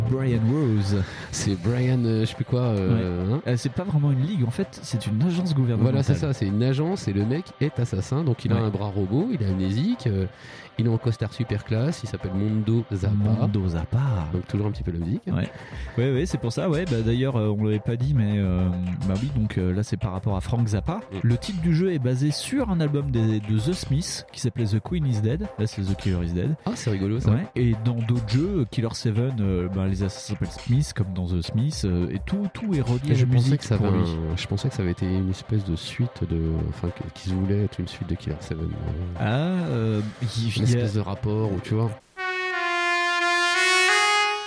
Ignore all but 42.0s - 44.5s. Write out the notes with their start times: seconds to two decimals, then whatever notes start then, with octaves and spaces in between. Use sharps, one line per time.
42.18 F#4
42.52 F4
43.21 F4
43.55 F#4
43.89 G#4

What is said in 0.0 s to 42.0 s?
Brian Rose. C'est Brian, euh, je sais plus quoi. euh, hein. Euh, c'est pas vraiment une ligue, en fait, c'est une agence gouvernementale. Voilà, c'est ça, c'est une agence et le mec est assassin. Donc il a Ouais. un bras robot, il est amnésique, euh, il est en costard super classe, il s'appelle Mondo Zappa. Mondo Zappa. Donc toujours un petit peu la musique. Ouais, ouais, ouais, c'est pour ça. Ouais, bah d'ailleurs, euh, on l'avait pas dit, mais euh, bah oui, donc euh, là, c'est par rapport à Frank Zappa. Mm. Le titre du jeu est basé sur un album de The Smiths qui s'appelait The Queen is Dead. Là, c'est The Killer is Dead. Ah, c'est rigolo ça. Ouais. Et dans d'autres jeux, Killer 7, euh, bah, les assassins s'appellent Smith, comme dans The Smiths, euh, et tout, tout est relié Et à je la pensais musique que ça pour avait lui. un- je pensais que ça avait été une espèce de suite de, enfin, que- qui se voulait être une suite de Killer 7. Ah, euh, une il y a- espèce de rapport ou tu vois.